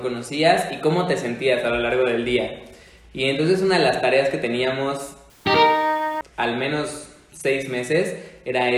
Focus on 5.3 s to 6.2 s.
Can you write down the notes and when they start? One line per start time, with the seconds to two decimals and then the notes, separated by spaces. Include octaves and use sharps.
5.47 D#4 G4
5.55 A#4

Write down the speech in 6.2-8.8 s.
al menos seis meses era